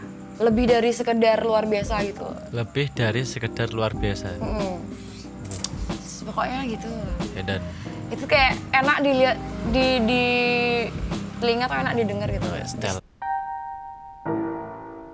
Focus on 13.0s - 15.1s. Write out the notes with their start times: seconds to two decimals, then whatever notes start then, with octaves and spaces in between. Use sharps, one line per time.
13.22 G5 A#5
14.26 A1 A2 A#4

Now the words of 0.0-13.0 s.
lebih dari sekedar luar biasa gitu Lebih dari sekedar luar biasa. Mm. pokoknya gitu Ya dan itu kayak enak dilihat di di telinga tuh enak didengar gitu Oh, ya, The stellar.